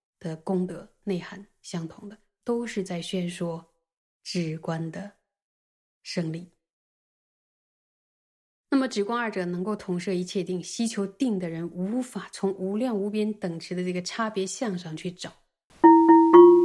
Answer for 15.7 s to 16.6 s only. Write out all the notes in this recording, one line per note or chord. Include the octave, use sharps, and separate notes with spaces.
E4
E4
F4 C#6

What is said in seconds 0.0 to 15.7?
的功德内涵相同的，都是在宣说直观的胜利。那么，止观二者能够统摄一切定，希求定的人无法从无量无边等持的这个差别相上去找，